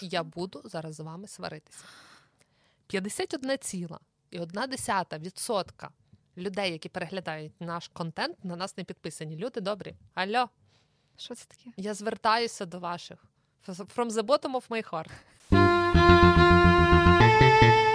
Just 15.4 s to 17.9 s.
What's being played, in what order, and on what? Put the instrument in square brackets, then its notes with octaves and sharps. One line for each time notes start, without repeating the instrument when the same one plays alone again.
[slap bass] G2 [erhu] F4
[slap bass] E2 [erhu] F4
[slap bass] F2
F2
[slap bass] E2 [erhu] F4
[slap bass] F2
F2
E2
E2
F2
[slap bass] A#2 [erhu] A4
[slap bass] C3
A#2